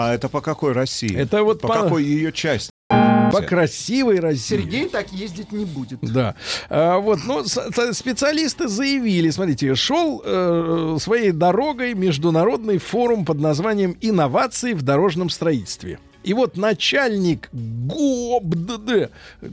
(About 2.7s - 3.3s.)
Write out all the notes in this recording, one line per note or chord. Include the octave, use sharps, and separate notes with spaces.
A#2 G#3 G5